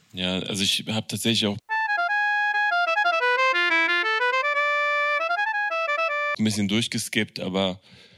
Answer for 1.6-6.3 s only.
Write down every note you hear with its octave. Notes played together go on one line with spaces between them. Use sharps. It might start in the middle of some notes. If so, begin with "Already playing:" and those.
A5
G#5
F5
G#5
G#5
F5
E5
G#5
F5
E5
B4
C5
F4
E4
F4
A4
B4
C5
D5
D5
E5
F5
G#5
A5
G#5
E5
D5
E5
D5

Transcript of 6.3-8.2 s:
ein bisschen durchgeskippt, aber